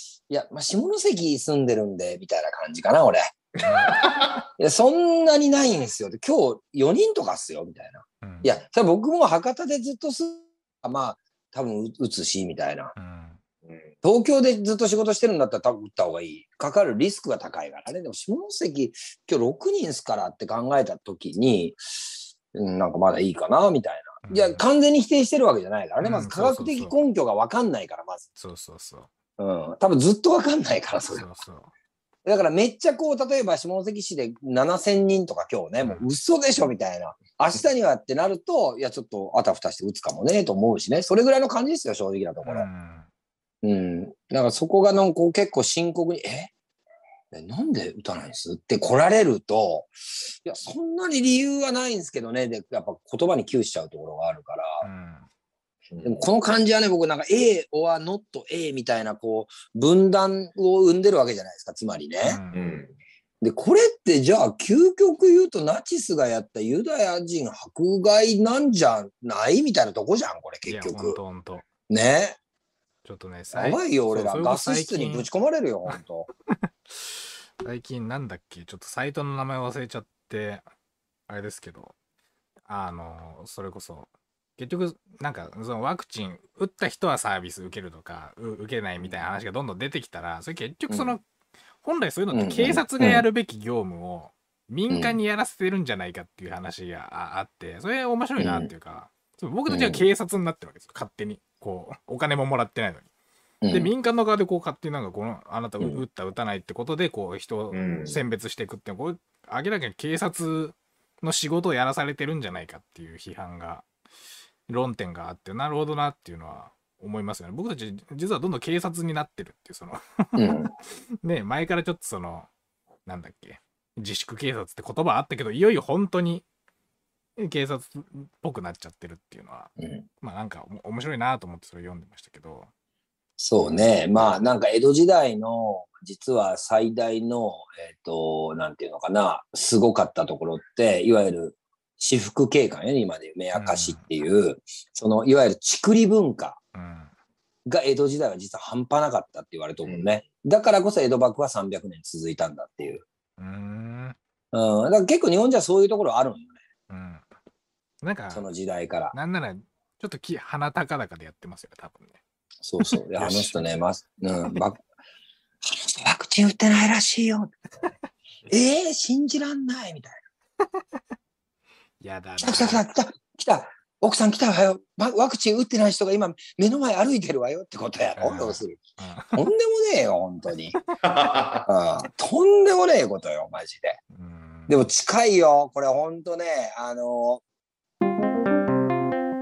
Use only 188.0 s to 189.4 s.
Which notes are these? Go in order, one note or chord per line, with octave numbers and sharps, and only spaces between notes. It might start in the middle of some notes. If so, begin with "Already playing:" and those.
G3 F4
G#3
C4
A#3
G3 D4
C3 C4
F4
C4
C4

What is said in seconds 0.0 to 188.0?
いや、まあ、下関住んでるんで、みたいな感じかな、俺。いや、そんなにないんですよ。で今日4人とかっすよ、みたいな。うんいや、僕も博多でずっとす、まあ、多分打つし、みたいな。うん。東京でずっと仕事してるんだったら多分打った方がいい。かかるリスクが高いからね。でも下関、今日6人ですからって考えたときに、うんなんかまだいいかな、みたいな。いや、うん完全に否定してるわけじゃないからね。うんまず科学的根拠がわかんないから、まず。そうそうそう。うん。多分ずっとわかんないから、それ。そうそう。だからめっちゃこう、例えば下関市で7000人とか今日ね、もう嘘でしょみたいな。明日にはってなると、いや、ちょっとあたふたして打つかもね、と思うしね。それぐらいの感じですよ、正直なところ。うんうん。だからそこがなんかこう結構深刻に、ええ？なんで打たないんです？って来られると、いや、そんなに理由はないんですけどね。で、やっぱ言葉に窮しちゃうところがあるから。うん でもこの感じはね、僕なんか A or not A みたいなこう、分断を生んでるわけじゃないですか、つまりね。うん。で、これってじゃあ究極言うとナチスがやったユダヤ人迫害なんじゃない？みたいなとこじゃん、これ結局ほん。とほんと。ね。ちょっとね、や最ばいよ、俺ら。ガス室にぶち込まれるよ、本当最近なんだっけ、ちょっとサイトの名前忘れちゃって、あれですけど、あの、それこそ、結局、なんか、そのワクチン打った人はサービス受けるとか、う受けないみたいな話がどんどん出てきたら、それ結局その、う本来そういうのって警察がやるべき業務を民間にやらせてるんじゃないかっていう話がああって、それ面白いなっていうか、僕たちは警察になってるわけですよ、勝手に。こう、お金ももらってないのに。で、民間の側でこう勝手になんかこの、あなたうん打った打たないってことで、こう人をうん選別していくってこれ明らかに警察の仕事をやらされてるんじゃないかっていう批判が、論点があって、なるほどなっていうのは思いますよね。僕たち実はどんどん警察になってるっていう、その、うん。ね、前からちょっとその、なんだっけ、自粛警察って言葉あったけど、いよいよ本当に警察っぽくなっちゃってるっていうのは、うんまあなんかお面白いなと思ってそれ読んでましたけど、そうね。まあ、なんか江戸時代の、実は最大の、えっ、と、なんていうのかな、すごかったところって、いわゆる私服警官ね、今で目明かしっていう、その、いわゆるちくり文化うん。が江戸時代は実は半端なかったって言われてるもんね。だからこそ江戸幕府は300年続いたんだっていう。うーん。うん。だから結構日本じゃそういうところあるんよね。うん。なんかそ、の時代から。なんなら、ちょっとき鼻高々でやってますよね、多分ね。そうそう。で、あの人ね、ます、うん、 ば、あの人ワクチン打ってないらしいよ。ええ信じらんないみたいやだな。な。来た来た来た来た来た奥さん来たわよ。ワワクチン打ってない人が今目の前歩いてるわよってことやろ、うん要する。うとんでもねえよ、本当に。うん。とんでもねえことよ、マジで。でも近いよ。これ本当ね、あの